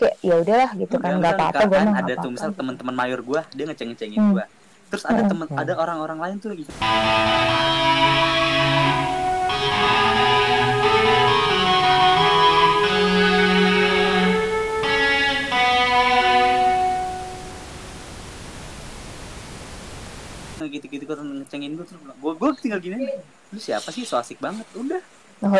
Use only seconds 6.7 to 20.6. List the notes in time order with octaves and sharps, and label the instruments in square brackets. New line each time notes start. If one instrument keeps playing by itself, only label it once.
[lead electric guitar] A2 [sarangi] E4
[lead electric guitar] A2
B2
C#3
[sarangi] F#4
[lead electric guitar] C#3 [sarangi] G#4
[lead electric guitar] G#2
B2
A2
B2
[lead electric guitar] A2 [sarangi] A4
[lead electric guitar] B2
[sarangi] G#4
[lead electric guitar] D#3
[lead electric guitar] F#3 [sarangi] F#4
[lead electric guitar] D#3
C#3
D#3
[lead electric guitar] E3 [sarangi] G#4
[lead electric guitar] F#3
[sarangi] A4
[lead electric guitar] C#4
B3
[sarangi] F#4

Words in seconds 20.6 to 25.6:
gitu gitu kan ngecengin gue terus gue gue tinggal gini lu siapa sih so asik banget udah oh